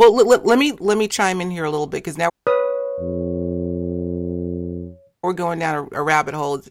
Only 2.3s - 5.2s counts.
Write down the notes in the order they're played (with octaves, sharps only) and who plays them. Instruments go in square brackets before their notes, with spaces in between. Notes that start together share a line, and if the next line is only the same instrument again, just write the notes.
[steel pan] B4 D#6 [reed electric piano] C#5
[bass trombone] F2